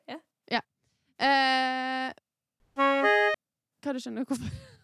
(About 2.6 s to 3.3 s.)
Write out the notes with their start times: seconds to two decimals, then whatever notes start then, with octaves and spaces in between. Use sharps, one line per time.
2.78 C#4 C#5
3.03 G#4 D#5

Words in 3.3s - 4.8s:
hva du skjønner hvorfor?